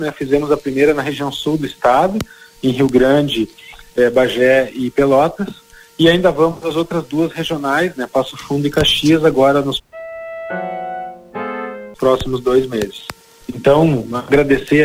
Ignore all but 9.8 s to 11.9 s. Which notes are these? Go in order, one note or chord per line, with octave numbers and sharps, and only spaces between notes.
E5
F3 F#3 A#3 F#5
G#3 B3 A4 C5 F5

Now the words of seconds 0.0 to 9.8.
né, fizemos a primeira na região sul do estado, em Rio Grande, eh, Bagé e Pelotas, e ainda vamos às outras duas regionais, né, Passo Fundo e Caxias, agora nos